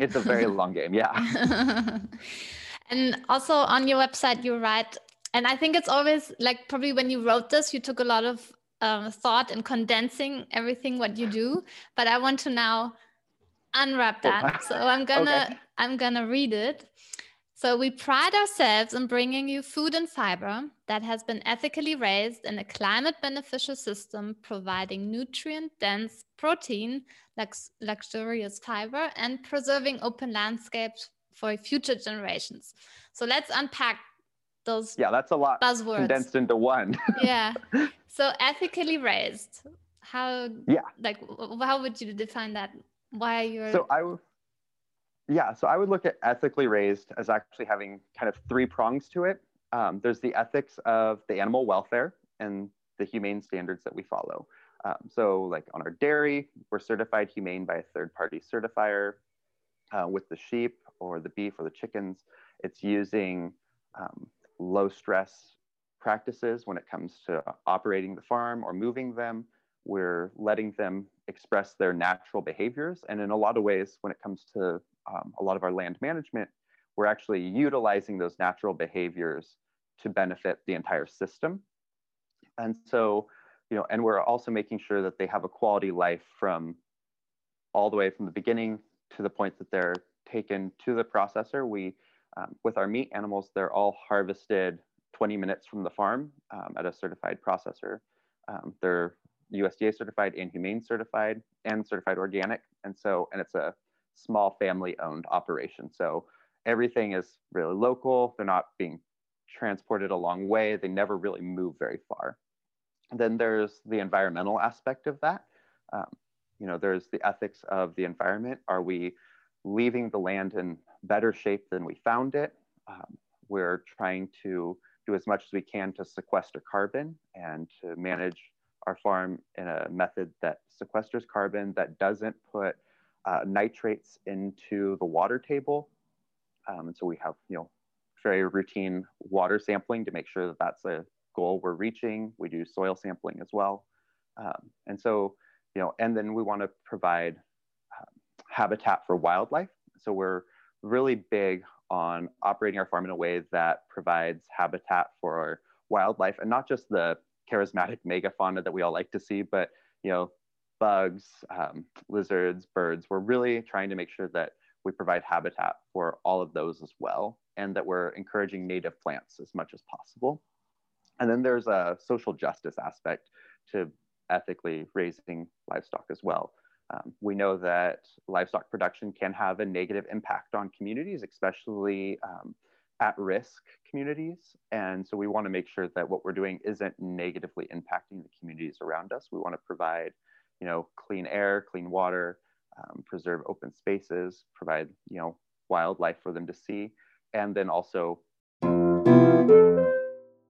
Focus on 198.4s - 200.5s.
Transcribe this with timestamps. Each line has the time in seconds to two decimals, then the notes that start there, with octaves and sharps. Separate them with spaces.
198.62 F2 F4
199.05 C3 F3 B3 E4 F4
199.48 F2 A4
199.77 C5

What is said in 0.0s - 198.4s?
It's a very long game yeah. And also on your website you write and i think it's always like probably when you wrote this you took a lot of um, thought in condensing everything what you do but i want to now unwrap that so i'm gonna okay. i'm gonna read it so we pride ourselves in bringing you food and fiber that has been ethically raised in a climate beneficial system, providing nutrient dense protein, lux- luxurious fiber, and preserving open landscapes for future generations. So let's unpack those. Yeah, that's a lot buzzwords. condensed into one. yeah. So ethically raised. How? Yeah. Like, how would you define that? Why are you're? So I yeah, so I would look at ethically raised as actually having kind of three prongs to it. Um, there's the ethics of the animal welfare and the humane standards that we follow. Um, so, like on our dairy, we're certified humane by a third party certifier. Uh, with the sheep or the beef or the chickens, it's using um, low stress practices when it comes to operating the farm or moving them. We're letting them express their natural behaviors. And in a lot of ways, when it comes to um, a lot of our land management, we're actually utilizing those natural behaviors to benefit the entire system. And so, you know, and we're also making sure that they have a quality life from all the way from the beginning to the point that they're taken to the processor. We, um, with our meat animals, they're all harvested 20 minutes from the farm um, at a certified processor. Um, they're USDA certified and humane certified and certified organic. And so, and it's a small family owned operation. So everything is really local. They're not being transported a long way. They never really move very far. And then there's the environmental aspect of that. Um, you know, there's the ethics of the environment. Are we leaving the land in better shape than we found it? Um, we're trying to do as much as we can to sequester carbon and to manage our farm in a method that sequesters carbon that doesn't put uh, nitrates into the water table. Um, and so we have, you know, very routine water sampling to make sure that that's a goal we're reaching. We do soil sampling as well. Um, and so, you know, and then we want to provide habitat for wildlife. So we're really big on operating our farm in a way that provides habitat for wildlife and not just the charismatic megafauna that we all like to see, but you know, bugs, um, lizards, birds. We're really trying to make sure that we provide habitat for all of those as well, and that we're encouraging native plants as much as possible. And then there's a social justice aspect to ethically raising livestock as well. Um, we know that livestock production can have a negative impact on communities, especially um, at risk communities. And so we want to make sure that what we're doing isn't negatively impacting the communities around us. We want to provide you know, clean air, clean water, um, preserve open spaces, provide, you know, wildlife for them to see, and then also